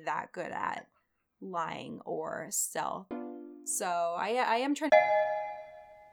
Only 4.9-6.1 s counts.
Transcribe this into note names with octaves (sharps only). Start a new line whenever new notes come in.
D#5 F5 G#5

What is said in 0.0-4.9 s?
that good at lying or stealth. So I, I am trying